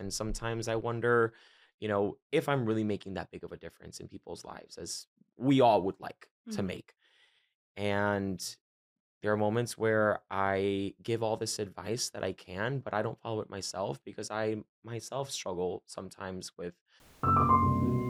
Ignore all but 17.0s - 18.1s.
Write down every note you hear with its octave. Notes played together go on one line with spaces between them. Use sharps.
F#1 E6
D6
F#1
C6
C2
B2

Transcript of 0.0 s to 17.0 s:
And sometimes I wonder, you know, if I'm really making that big of a difference in people's lives as we all would like to Mhm. make. And there are moments where I give all this advice that I can, but I don't follow it myself because I myself struggle sometimes with,